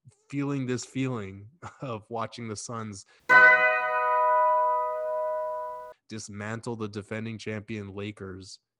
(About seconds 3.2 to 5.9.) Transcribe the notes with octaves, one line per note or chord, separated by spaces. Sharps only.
B4 D#5 F#5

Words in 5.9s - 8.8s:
dismantle the defending champion Lakers